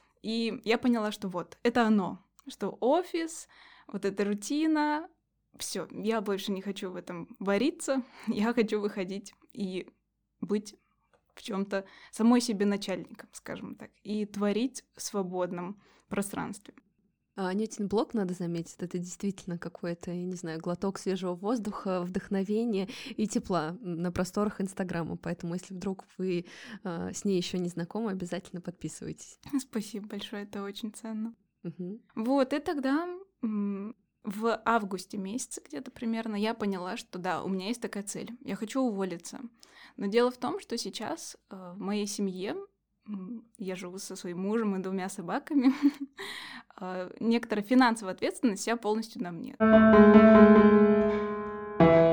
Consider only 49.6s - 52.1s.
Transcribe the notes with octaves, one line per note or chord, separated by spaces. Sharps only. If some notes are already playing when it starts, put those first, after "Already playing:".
Already playing: A3
A3
G#3
A3
G#3
G#3
E3